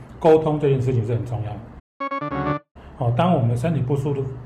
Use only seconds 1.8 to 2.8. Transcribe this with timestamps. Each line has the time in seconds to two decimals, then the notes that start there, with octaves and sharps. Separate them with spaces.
2.00 C#4 C#5
2.11 C#4 C#5
2.21 D3 D4
2.31 D2 C#3 F#3 C#4
2.46 D3 D4